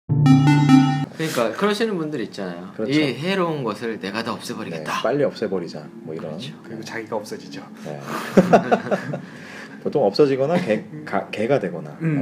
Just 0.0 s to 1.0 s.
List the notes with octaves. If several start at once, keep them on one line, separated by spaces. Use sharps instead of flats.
A#2 D3
C4
D4
C4